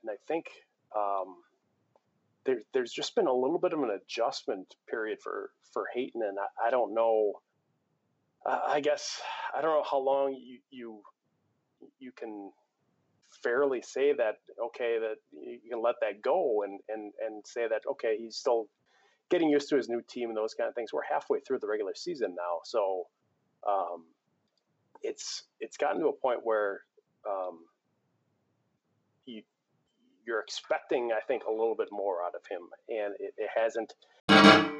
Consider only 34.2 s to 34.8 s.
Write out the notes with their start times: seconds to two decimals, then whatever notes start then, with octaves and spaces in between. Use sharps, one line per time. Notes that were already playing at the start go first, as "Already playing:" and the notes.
34.29 G2
34.44 G2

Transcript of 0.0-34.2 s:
And I think um, there, there's just been a little bit of an adjustment period for, for Hayton. And I, I don't know, uh, I guess, I don't know how long you, you, you can fairly say that, okay, that you can let that go and, and, and say that, okay, he's still getting used to his new team and those kind of things. We're halfway through the regular season now. So, um, it's, it's gotten to a point where um, you're expecting, I think, a little bit more out of him, and it, it, hasn't